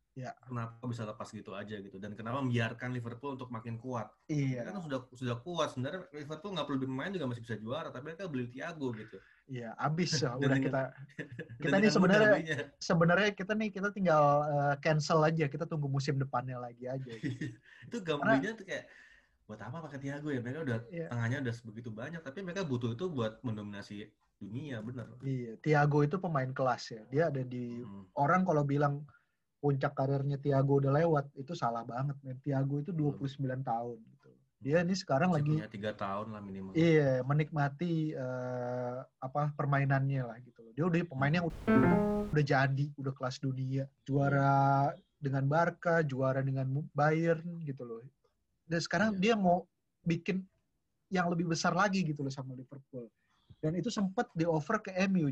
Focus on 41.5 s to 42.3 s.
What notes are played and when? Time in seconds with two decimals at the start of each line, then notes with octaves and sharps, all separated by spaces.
41.68 A3
41.75 C3
41.83 F3
41.90 G#3